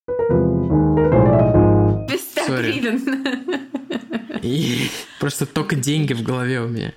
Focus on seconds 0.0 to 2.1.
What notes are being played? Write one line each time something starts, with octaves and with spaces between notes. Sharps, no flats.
B4
A#4
E2 C3 F3 G#3 B4
D#2 D#3 G#3
A#4
B4
B1 A2 F3 G#3 C5
D5
E5
D#5
G#1 G#2 F3 G#3